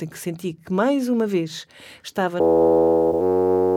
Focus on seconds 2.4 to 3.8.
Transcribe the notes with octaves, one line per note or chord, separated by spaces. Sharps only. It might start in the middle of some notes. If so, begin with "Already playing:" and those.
Already playing: E2
E2
F#2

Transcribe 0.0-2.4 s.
em que senti que, mais uma vez, estava